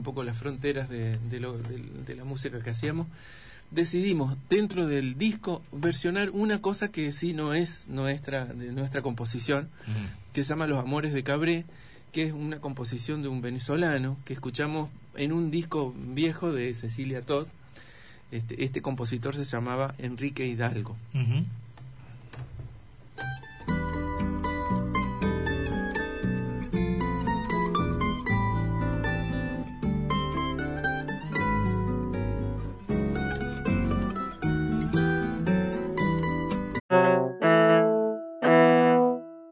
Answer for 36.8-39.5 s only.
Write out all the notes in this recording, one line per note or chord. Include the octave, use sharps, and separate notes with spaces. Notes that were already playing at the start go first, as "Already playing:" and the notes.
C3 F#3
E3 A3
E3 B3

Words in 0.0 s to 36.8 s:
poco las fronteras de, de lo- de- de la música que hacíamos, decidimos dentro del disco versionar una cosa que sí no es nuestra, de nuestra composición, que se llama Los Amores de Cabré, que es una composición de un venezolano que escuchamos en un disco viejo de Cecilia Todd. Este, este compositor se llamaba Enrique Hidalgo.